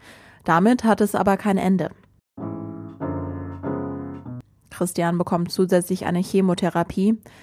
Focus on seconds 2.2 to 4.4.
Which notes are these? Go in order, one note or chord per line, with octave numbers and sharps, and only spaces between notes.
A1 G#2 E3
F#1 F#2 D3 F3
F#2 C#3 F3 G#3 B3
B2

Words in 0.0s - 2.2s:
Damit hat es aber kein Ende.